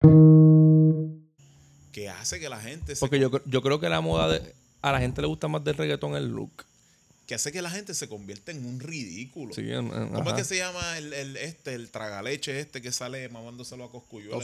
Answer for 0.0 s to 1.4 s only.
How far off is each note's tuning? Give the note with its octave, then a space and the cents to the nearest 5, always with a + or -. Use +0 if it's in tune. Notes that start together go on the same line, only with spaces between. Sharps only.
D#3 +15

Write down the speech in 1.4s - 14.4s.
que hace que la gente se Porque yo, yo creo que la moda de, a la gente le gusta más del reggaetón el look. Que hace que la gente se convierta en un ridículo. Sí, en- en- ¿Cómo ajá. es que se llama el, el- este, el tragaleche este que sale mamándoselo a Coscuyuela